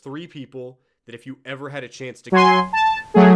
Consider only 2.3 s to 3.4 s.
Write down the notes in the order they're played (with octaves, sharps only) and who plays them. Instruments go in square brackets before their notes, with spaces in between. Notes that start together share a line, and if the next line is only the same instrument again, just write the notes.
[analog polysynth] F#3 G#5 C6
A5
F#3 A3 G#4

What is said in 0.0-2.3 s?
three people that if you ever had a chance to